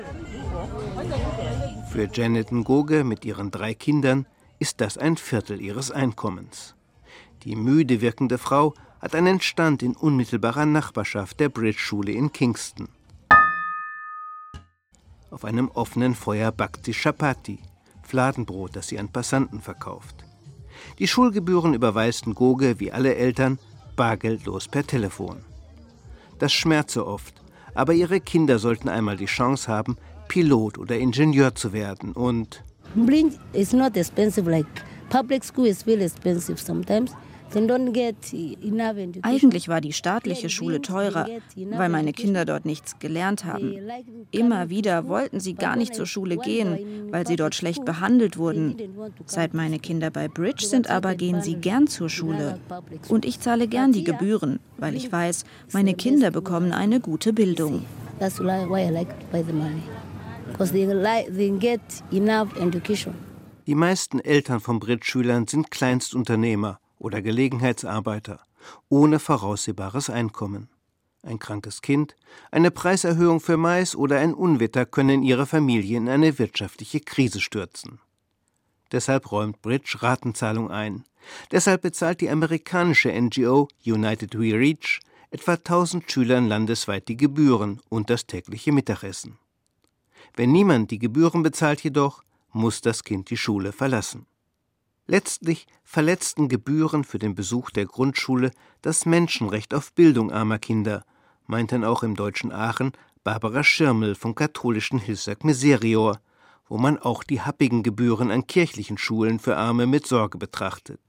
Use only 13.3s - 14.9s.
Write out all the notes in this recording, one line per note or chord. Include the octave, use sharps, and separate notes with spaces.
D#6 A6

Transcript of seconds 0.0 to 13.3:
Für Janet Ngoge mit ihren drei Kindern ist das ein Viertel ihres Einkommens. Die müde wirkende Frau hat einen Stand in unmittelbarer Nachbarschaft der Bridge-Schule in Kingston.